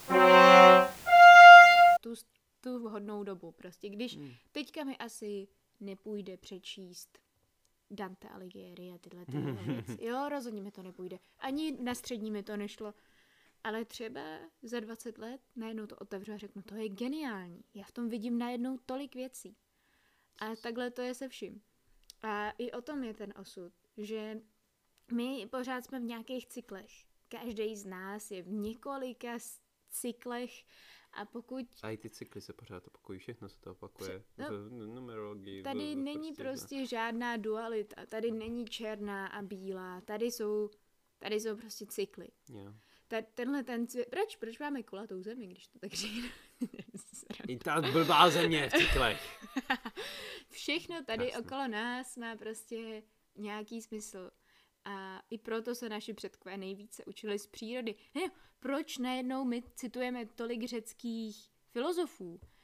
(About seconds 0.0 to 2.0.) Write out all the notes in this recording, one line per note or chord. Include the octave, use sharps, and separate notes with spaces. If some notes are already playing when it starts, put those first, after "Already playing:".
F#3 C4
F5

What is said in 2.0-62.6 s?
tu, tu vhodnou dobu. Prostě když Hmm. teďka mi asi nepůjde přečíst Dante Alighieri a tyhle ty věci. Jo, rozhodně mi to nepůjde. Ani na střední mi to nešlo. Ale třeba za 20 let najednou to otevřu a řeknu, to je geniální. Já v tom vidím najednou tolik věcí. A takhle to je se vším. A i o tom je ten osud, že my pořád jsme v nějakých cyklech. Každý z nás je v několika cyklech a pokud A i ty cykly se pořád opakují, všechno se to opakuje. no, v numerologii. Tady v- není prostě žádná dualita, tady není černá a bílá, tady jsou, tady jsou prostě cykly. Jo. Ta, tenhle ten cvě... Proč? Proč máme kulatou zemi, když to tak řeknu? I ta blbá země v cyklech. Všechno tady Jasně. okolo nás má prostě nějaký smysl. A i proto se naši předkové nejvíce učili z přírody. Ne, proč najednou my citujeme tolik řeckých filozofů?